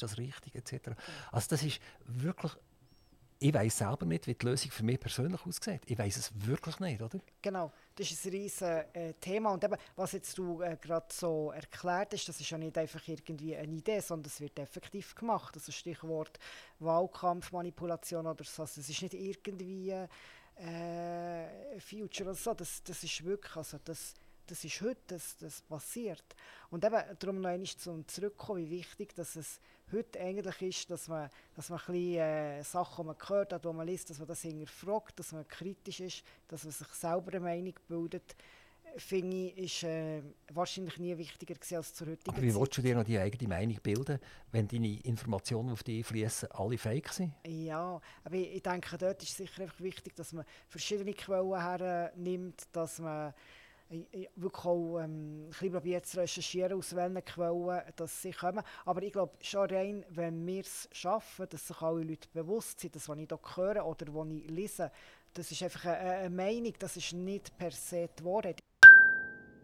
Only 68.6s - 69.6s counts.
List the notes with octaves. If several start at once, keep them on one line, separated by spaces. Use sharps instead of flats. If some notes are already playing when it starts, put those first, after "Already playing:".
G6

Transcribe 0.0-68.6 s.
das richtig, etc. Also das ist wirklich, ich weiß selber nicht, wie die Lösung für mich persönlich aussieht. Ich weiß es wirklich nicht, oder? Genau, das ist ein riesiges äh, Thema. Und eben, was jetzt du äh, gerade so erklärt hast, das ist ja nicht einfach irgendwie eine Idee, sondern es wird effektiv gemacht. Also Stichwort Wahlkampfmanipulation oder so. Also es ist nicht irgendwie äh, Future oder so. Das, das ist wirklich, also das, das ist heute, das, das passiert. Und eben, darum noch einmal zum Zurückkommen, wie wichtig dass es heute eigentlich ist, dass man, dass man ein bisschen, äh, Sachen, die man gehört hat, die man liest, dass man das hinterfragt, dass man kritisch ist, dass man sich selber eine Meinung bildet finde ich, ist äh, wahrscheinlich nie wichtiger als zur heutigen Aber wie willst du dir noch die eigene Meinung bilden, wenn deine Informationen auf dich fließen, alle fake sind? Ja, aber ich, ich denke, dort ist sicher einfach wichtig, dass man verschiedene Quellen hernimmt, dass man wirklich auch ähm, ein bisschen zu recherchieren, aus welchen Quellen dass sie kommen. Aber ich glaube, schon rein, wenn wir es schaffen, dass sich alle Leute bewusst sind, dass was ich hier höre oder was ich lese, das ist einfach eine, eine, Meinung, das ist nicht per se die Wahrheit.